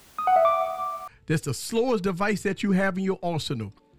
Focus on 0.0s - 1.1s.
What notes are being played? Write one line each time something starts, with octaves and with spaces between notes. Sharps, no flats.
D#6
F#5
E5
D6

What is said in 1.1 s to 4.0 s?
that's the slowest device that you have in your arsenal.